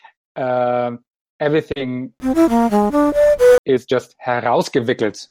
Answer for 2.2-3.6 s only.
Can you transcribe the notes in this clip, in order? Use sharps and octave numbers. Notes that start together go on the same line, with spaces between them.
C4
E4
A#3
G#3
D4
D5
B4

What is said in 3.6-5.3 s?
is just herausgewickelt